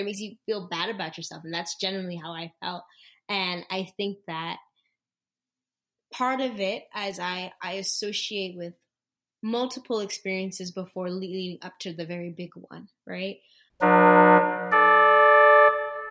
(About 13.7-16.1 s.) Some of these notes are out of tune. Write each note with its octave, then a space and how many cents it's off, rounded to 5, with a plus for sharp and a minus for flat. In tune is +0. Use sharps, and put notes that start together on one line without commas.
F#3 -30 D4 +40 B4 -45
A4 -25 D5 +5